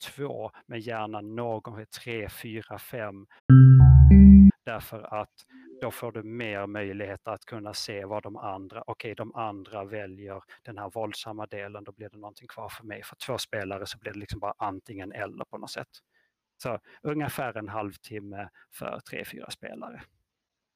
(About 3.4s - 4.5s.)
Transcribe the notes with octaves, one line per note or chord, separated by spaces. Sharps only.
C3
D2
G3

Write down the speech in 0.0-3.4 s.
två, men gärna någon tre, fyra, fem,